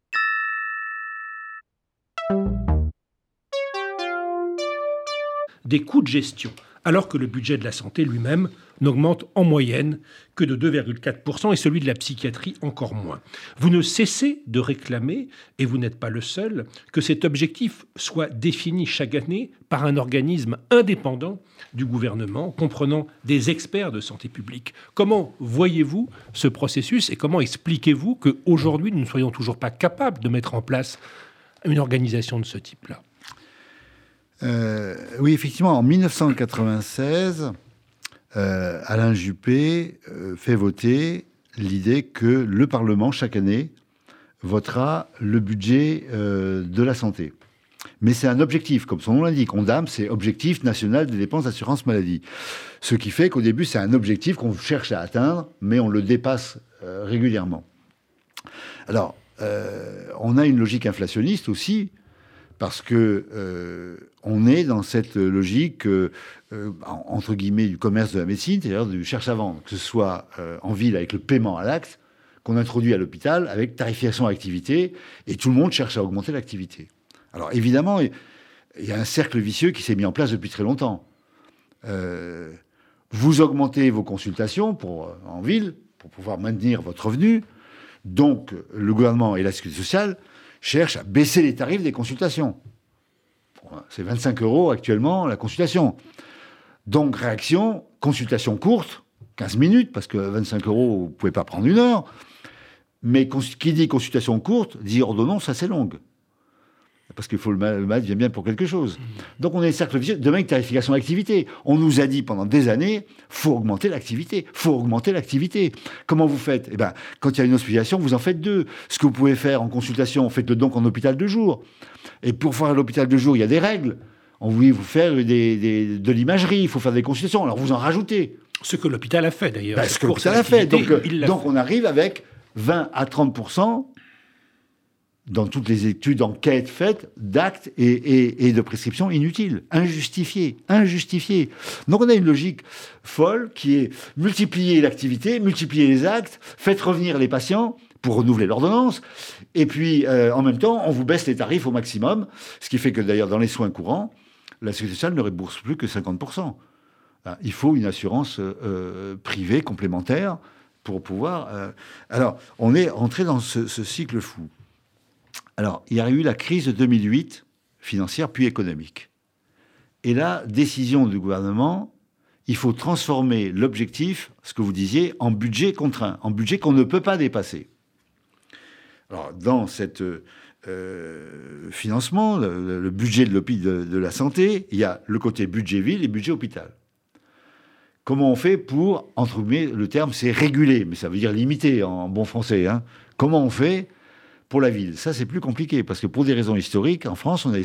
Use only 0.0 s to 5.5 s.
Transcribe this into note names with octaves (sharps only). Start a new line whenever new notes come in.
E6 A6 A#6 E7
E5
G3
A#1
D#2
C#5
G4
F4
D5
D5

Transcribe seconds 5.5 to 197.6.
des coûts de gestion, alors que le budget de la santé lui-même n'augmente en moyenne que de 2,4% et celui de la psychiatrie encore moins. Vous ne cessez de réclamer, et vous n'êtes pas le seul, que cet objectif soit défini chaque année par un organisme indépendant du gouvernement, comprenant des experts de santé publique. Comment voyez-vous ce processus et comment expliquez-vous qu'aujourd'hui nous ne soyons toujours pas capables de mettre en place une organisation de ce type-là? Euh, Oui, effectivement, en 1996, euh, Alain Juppé euh, fait voter l'idée que le Parlement, chaque année, votera le budget de la santé. Mais c'est un objectif, comme son nom l'indique. ONDAM, c'est Objectif national des dépenses d'assurance maladie. Ce qui fait qu'au début, c'est un objectif qu'on cherche à atteindre, mais on le dépasse régulièrement. Alors, on a une logique inflationniste aussi, parce que euh, on est dans cette logique euh, euh, entre guillemets du commerce de la médecine, c'est-à-dire du cherche à vendre, que ce soit en ville avec le paiement à l'acte qu'on introduit à l'hôpital avec tarification à l'activité, et tout le monde cherche à augmenter l'activité. Alors évidemment, il y a un cercle vicieux qui s'est mis en place depuis très longtemps. vous augmentez vos consultations pour, en ville pour pouvoir maintenir votre revenu, donc le gouvernement et la sécurité sociale cherche à baisser les tarifs des consultations. C'est 25 euros actuellement la consultation. Donc réaction, consultation courte, 15 minutes, parce que 25 euros, vous ne pouvez pas prendre une heure. Mais qui dit consultation courte, dit ordonnance assez longue parce qu'il faut le mal, vient bien pour quelque chose. Donc on est cercle vicieux. Demain, une tarification d'activité. On nous a dit pendant des années, faut augmenter l'activité, faut augmenter l'activité. Comment vous faites? Eh ben, quand il y a une hospitalisation, vous en faites deux. Ce que vous pouvez faire en consultation, faites-le donc en hôpital de jour. Et pour faire l'hôpital de jour, il y a des règles. On voulait vous faire de l'imagerie, il faut faire des consultations. Alors vous en rajoutez. Ce que l'hôpital a fait d'ailleurs. Ben, ce que l'hôpital a fait. Donc, donc on arrive avec 20 à 30 dans toutes les études, enquêtes faites, d'actes et, de prescriptions inutiles, injustifiées, injustifiées. Donc on a une logique folle qui est multiplier l'activité, multiplier les actes, faites revenir les patients pour renouveler l'ordonnance, et puis euh, en même temps on vous baisse les tarifs au maximum, ce qui fait que d'ailleurs dans les soins courants, la Sécurité sociale ne rembourse plus que 50%. Il faut une assurance euh, privée complémentaire pour pouvoir... Euh, alors on est entré dans ce cycle fou. Alors, il y a eu la crise de 2008, financière puis économique. Et là, décision du gouvernement, il faut transformer l'objectif, ce que vous disiez, en budget contraint, en budget qu'on ne peut pas dépasser. Alors, dans cet euh, financement, le, budget de, la santé, il y a le côté budget ville et budget hôpital. Comment on fait pour, entre guillemets, le terme c'est réguler, mais ça veut dire limiter en bon français. Hein. Comment on fait pour la ville. Ça, c'est plus compliqué, parce que pour des raisons historiques, en France, on a les